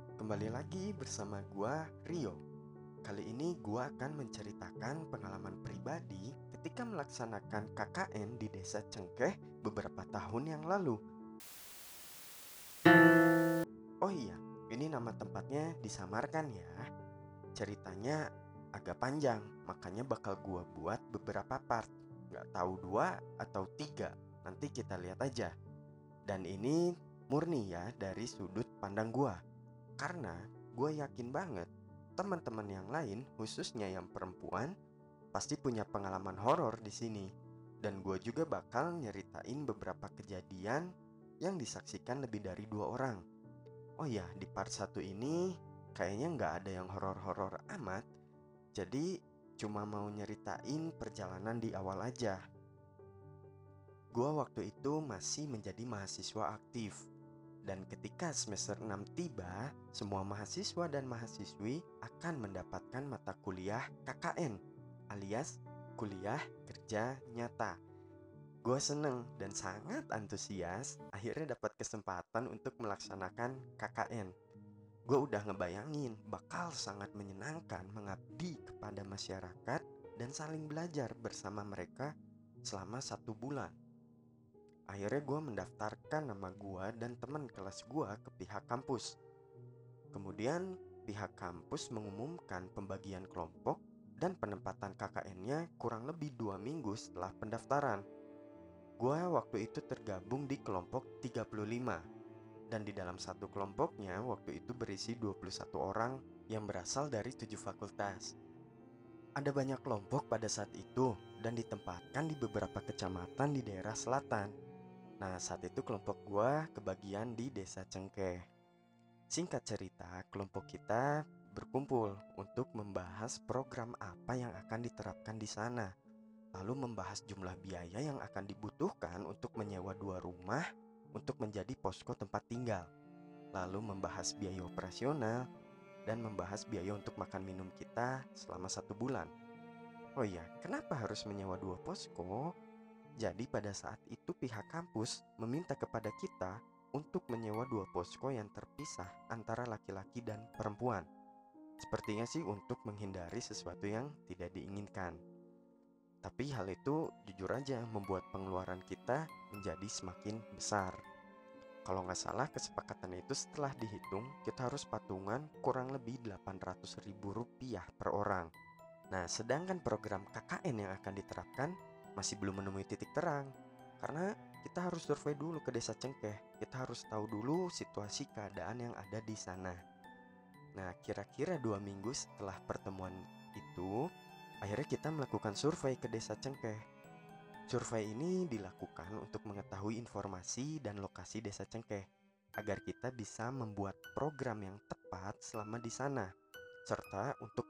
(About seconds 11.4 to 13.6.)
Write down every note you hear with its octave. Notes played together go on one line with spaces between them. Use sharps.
E3 F3